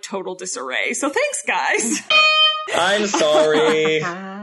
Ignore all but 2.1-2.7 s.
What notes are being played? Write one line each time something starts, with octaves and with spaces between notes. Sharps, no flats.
D#5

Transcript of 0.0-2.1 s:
total disarray. So thanks, guys.